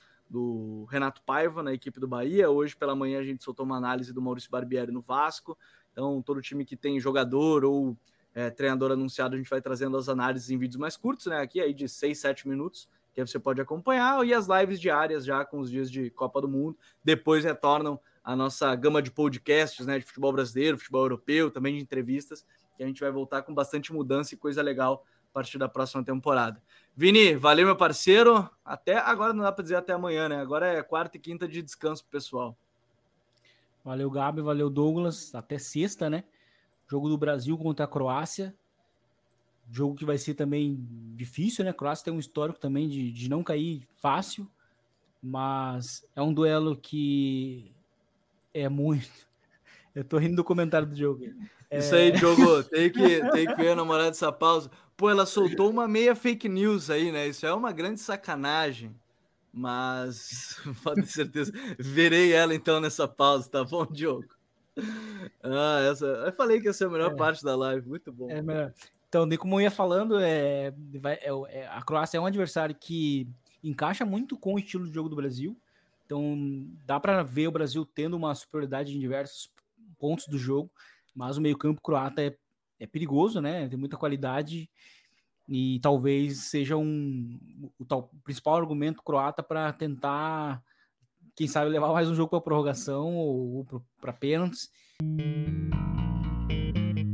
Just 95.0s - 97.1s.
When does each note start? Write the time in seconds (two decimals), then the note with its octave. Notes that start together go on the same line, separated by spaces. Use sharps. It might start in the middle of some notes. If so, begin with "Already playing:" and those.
Already playing: D#3
95.19 D3
95.46 F2
95.71 F#1
95.97 A#1
96.23 A#1
96.49 G#2 D#3
96.75 G#2 F3
96.96 D#3